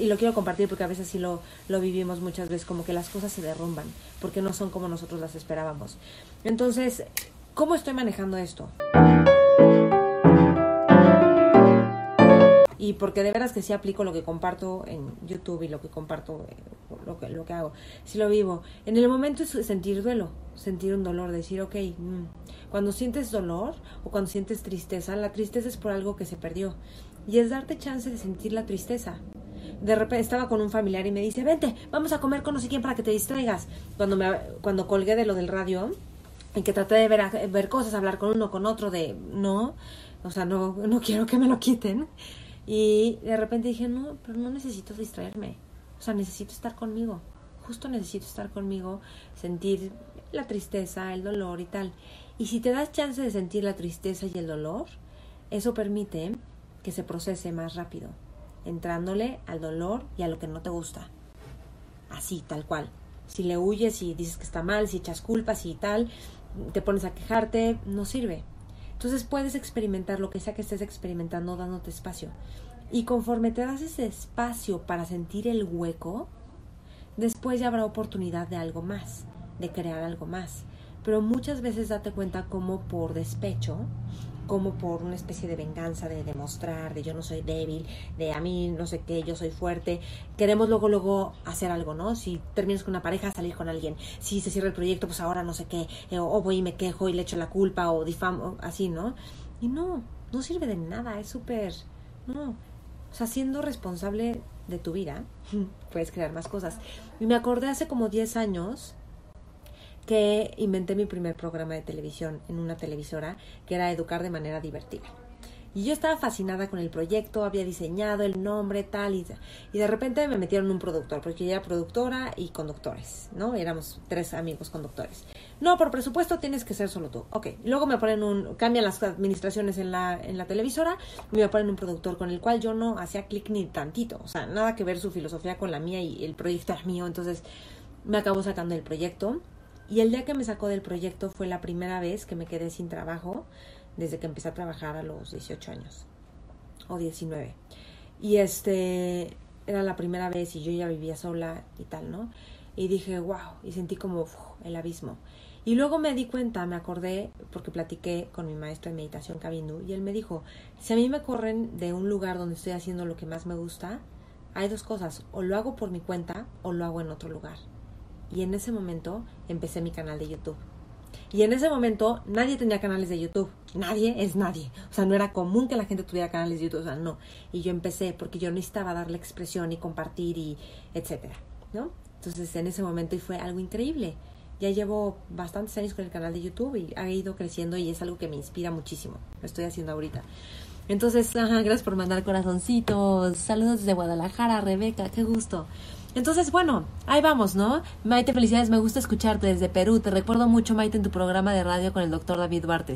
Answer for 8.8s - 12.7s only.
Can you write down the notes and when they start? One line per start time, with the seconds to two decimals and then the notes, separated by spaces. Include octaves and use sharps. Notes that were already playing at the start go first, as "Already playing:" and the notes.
Already playing: D5
8.94 E2 E3 A#3 D4
9.26 C#5
9.58 E3 A3 C#4
9.91 G4
10.24 F2 C#3 E3
10.56 E4
10.88 G2 F3 C#4 D4
11.05 E4
11.21 F4
11.37 E4
11.54 A#2 G3 C#4 G4
12.19 A2 F3 A3 C#4 D5
12.29 C#5
12.40 C#5